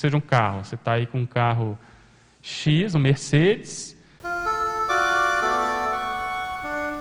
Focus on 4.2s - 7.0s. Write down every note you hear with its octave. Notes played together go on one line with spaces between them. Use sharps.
F4
A4
F4 F#4 D5 D6
A3 B3 A4 D5
F#5 C#6
D4